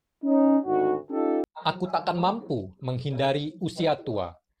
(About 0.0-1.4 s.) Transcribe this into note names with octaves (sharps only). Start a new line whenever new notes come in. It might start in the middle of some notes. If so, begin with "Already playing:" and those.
C#4 D#4
G#1 D2 D#4 F#4
C#4 D#4 F4 G4 A4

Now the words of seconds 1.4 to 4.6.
Aku takkan mampu menghindari usia tua.